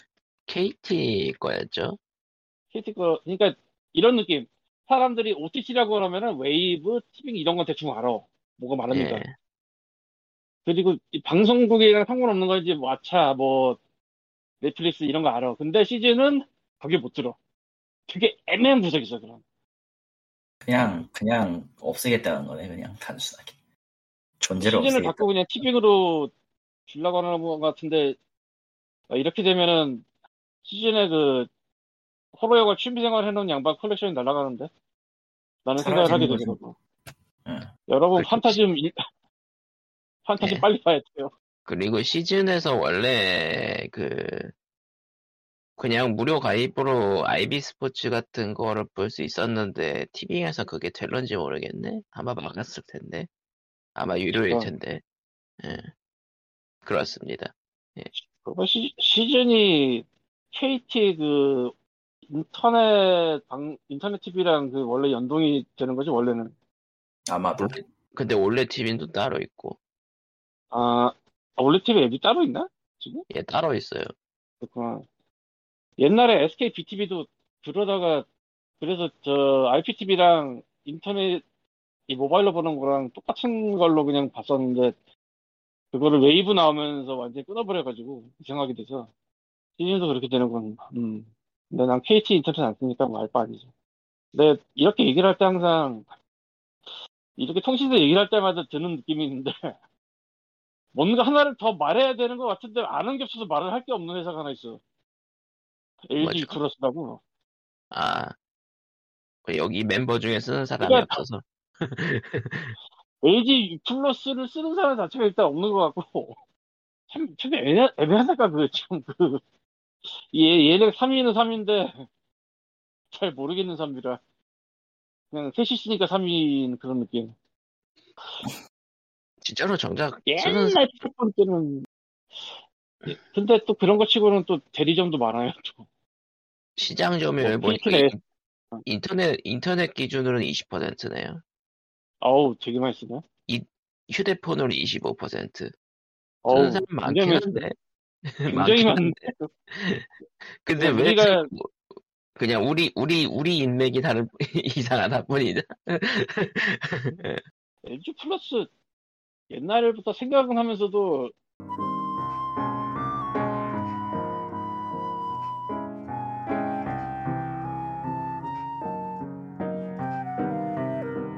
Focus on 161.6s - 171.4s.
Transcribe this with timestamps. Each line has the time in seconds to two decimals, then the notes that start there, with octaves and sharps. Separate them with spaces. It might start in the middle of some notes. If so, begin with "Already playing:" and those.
Already playing: G2 D#3 G3 C4
161.69 B5
161.78 D#3 G3 C4 C6
162.18 C2
162.56 B2 G#3 C#4
162.96 C2 D6
163.22 C#6
163.34 B2 G#3 C#4
163.48 C6
163.73 G#2 B5
164.13 F3 A#3 D#4
164.52 G#2 B5
164.91 F3 A#3 D#4
165.30 B2
165.69 G#3 C#4 E4
166.08 B2 G#5
166.47 G#3 C#4 E4 G5
166.86 C2 G5
167.25 C3 E3
167.64 C2 G#5
168.03 C3 E3 A5
168.42 C#3 A#5
168.81 F#3 A#3 D#4 A5
169.20 C#3
169.60 F#3 A#3 D#4
169.99 C3 G5
170.25 F#5
170.38 D#3 G3 B3
170.51 F5
170.77 C3 E5
171.02 A#4
171.16 D#3 G3 B3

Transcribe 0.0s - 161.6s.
KT 거였죠? KT 거 그러니까 이런 느낌. 사람들이 OTT라고 그러면은 웨이브, 티빙 이런 건 대충 알아. 뭐가 많으니까. 예. 그리고 이 방송국이랑 상관없는 건 이제 왓챠, 뭐 넷플릭스 이런 거 알아. 근데 시즌은 거기 못 들어. 되게 애매한 구석이 있어 그럼. 그냥, 그냥 없애겠다는 거네, 그냥 단순하게. 존재를 시즌을 없애겠다. 바꾸고 그냥 티빙으로 주려고 하는 것 같은데 아, 이렇게 되면은 시즌에 그 호러 영화 취미생활 해놓은 양반 컬렉션이 날아가는데 나는 생각을 하게 되더라고. 응. 여러분 그렇지. 판타지 좀 일- 판타지 예. 빨리 봐야 돼요. 그리고 시즌에서 원래 그 그냥 무료 가입으로 IB 스포츠 같은 거를 볼 수 있었는데 티빙에서 그게 될런지 모르겠네. 아마 막았을 텐데. 아마 유료일 어. 텐데. 예. 그렇습니다. 그거 시, 시즌이 KT 그 인터넷 방 인터넷 TV랑 그 원래 연동이 되는 거지 원래는. 아마도. 근데 올레 TV도 따로 있고, 아 원래 TV 앱이 따로 있나? 지금? 예, 따로 있어요. 그렇구나. 옛날에 SK BTV도 그러다가 그래서 저 IPTV랑 인터넷 이 모바일로 보는 거랑 똑같은 걸로 그냥 봤었는데 그거를 웨이브 나오면서 완전히 끊어버려가지고 이상하게 돼서 시즌도 그렇게 되는군. 음. 근데 난 KT 인터넷 안 쓰니까 뭐 알 바 아니지. 근데 이렇게 얘기를 할 때 항상 이렇게 통신사 얘기를 할 때마다 드는 느낌이 있는데 뭔가 하나를 더 말해야 되는 것 같은데 아는 게 없어서 말을 할 게 없는 회사가 하나 있어. LG 뭐죠? 크로스라고. 아, 그 여기 멤버 중에 쓰는 사람이 그러니까 없어서. LG 플러스를 쓰는 사람 자체가 일단 없는 것 같고 참, 참 애매, 애매하다가 그 지금 그 얘, 얘네 3위는 3위인데 잘 모르겠는 3위라 그냥 셋이 쓰니까 3위인 그런 느낌 진짜로 정작 쓰는 옛날 첫 번째는 예, 근데 또 그런 거 치고는 또 대리점도 많아요 또. 시장 점유율 뭐, 보니까 퀴즈네. 인- 인터넷 인터넷 기준으로는 20%네요. 어우 되게 많이 쓰네 휴대폰으로 25%. 어우 사람 많긴 한데. 굉장히 많은데. 근데 왜 우리가- 자꾸 그냥 우리 우리 우리 인맥이 다른 이상하다 뿐이다. LG 플러스 옛날부터 생각은 하면서도